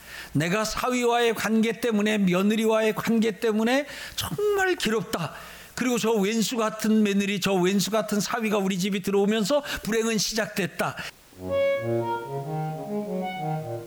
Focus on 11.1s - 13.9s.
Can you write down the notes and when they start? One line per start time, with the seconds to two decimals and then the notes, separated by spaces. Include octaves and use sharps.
11.34 F#2
11.49 C#5
11.78 A#2
12.01 A#4
12.23 C#3
12.41 D#3
12.72 C#3
12.85 G#3
13.04 F#3
13.23 F#5
13.37 D#3
13.60 A#2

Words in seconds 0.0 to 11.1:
내가 사위와의 관계 때문에 며느리와의 관계 때문에 정말 괴롭다. 그리고 저 왼수 같은 며느리, 저 왼수 같은 사위가 우리 집이 들어오면서 불행은 시작됐다.